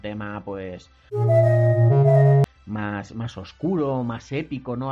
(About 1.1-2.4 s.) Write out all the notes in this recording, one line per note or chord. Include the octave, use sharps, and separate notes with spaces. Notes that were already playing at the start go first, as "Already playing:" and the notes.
A#2 G#4
E5
D#5
A#2
C#3
C#3 E5
D#5
D#5